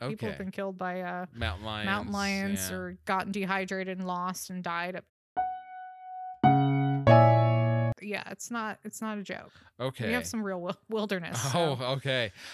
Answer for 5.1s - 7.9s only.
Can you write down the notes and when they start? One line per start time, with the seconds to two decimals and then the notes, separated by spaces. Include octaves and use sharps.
5.37 F#5
6.44 C#3 F#5
7.07 A#2 E4 C#5 D5 E5 G#5